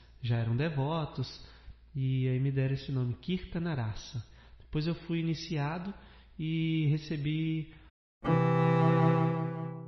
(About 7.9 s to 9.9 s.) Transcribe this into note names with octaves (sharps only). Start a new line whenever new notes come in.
C3 E3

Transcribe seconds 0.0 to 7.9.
já eram devotos e aí me deram esse nome, Kirtanarasa. Depois eu fui iniciado e recebi